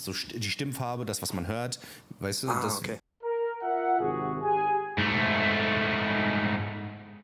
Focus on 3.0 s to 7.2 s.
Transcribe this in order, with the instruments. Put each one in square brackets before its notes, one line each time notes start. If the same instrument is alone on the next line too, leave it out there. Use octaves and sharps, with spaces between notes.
[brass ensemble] A#4
F4 A#4 E5 F#5
G#1 C3 F#4 G#4
G4 G#4 G#5
[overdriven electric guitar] G#2 A3